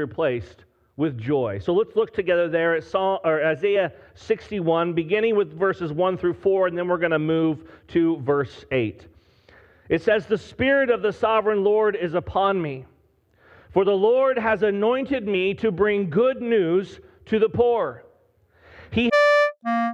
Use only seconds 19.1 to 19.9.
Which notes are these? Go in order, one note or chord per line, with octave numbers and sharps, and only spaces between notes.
D5
A#3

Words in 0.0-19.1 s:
replaced with joy. So let's look together there at Psalm, Isaiah 61, beginning with verses 1 through 4, and then we're going to move to verse 8. It says, The Spirit of the sovereign Lord is upon me, for the Lord has anointed me to bring good news to the poor. He